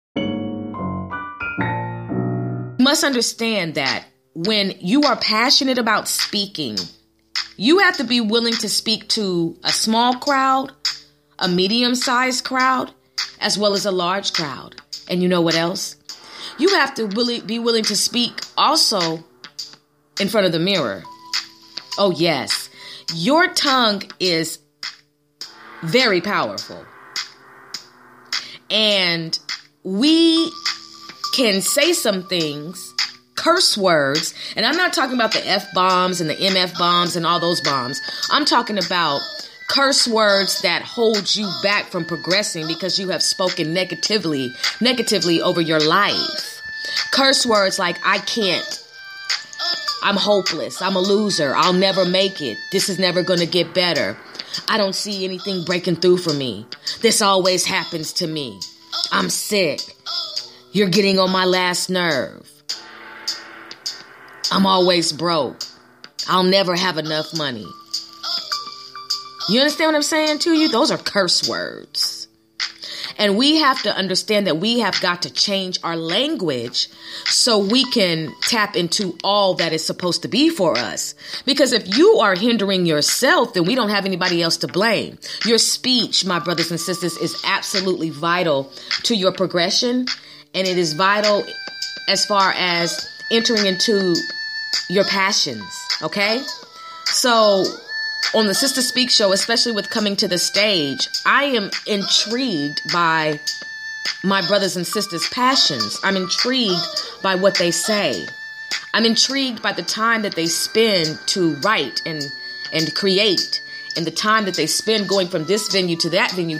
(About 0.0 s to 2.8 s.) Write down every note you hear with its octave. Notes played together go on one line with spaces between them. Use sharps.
G1 G#2 A#3 C#5 C#7 F#7
F#1 C6
B5 D6 F#6
F6 D7 D#7
A#1 A#2 A5 A#6 C#7
B1 G2 B2